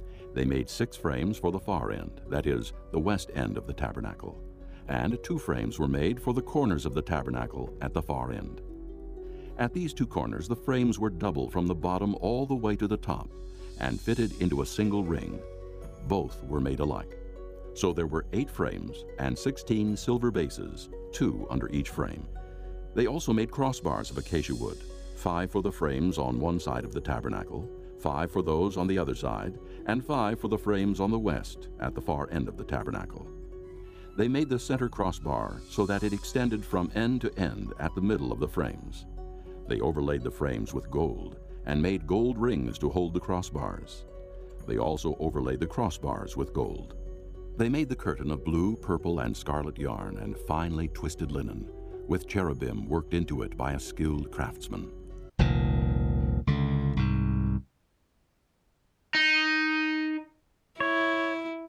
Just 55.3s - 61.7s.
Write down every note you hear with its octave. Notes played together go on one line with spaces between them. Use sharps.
F1 C2 A#2 D#3
C#2 D3
C2 G#2
D#4
E4 C#5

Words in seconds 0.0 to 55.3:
They made six frames for the far end, that is, the west end of the tabernacle, and two frames were made for the corners of the tabernacle at the far end. At these two corners, the frames were double from the bottom all the way to the top and fitted into a single ring. Both were made alike. So there were eight frames and 16 silver bases, two under each frame. They also made crossbars of acacia wood, five for the frames on one side of the tabernacle, five for those on the other side, and five for the frames on the west at the far end of the tabernacle. They made the center crossbar so that it extended from end to end at the middle of the frames. They overlaid the frames with gold and made gold rings to hold the crossbars. They also overlaid the crossbars with gold. They made the curtain of blue, purple, and scarlet yarn and finely twisted linen, with cherubim worked into it by a skilled craftsman.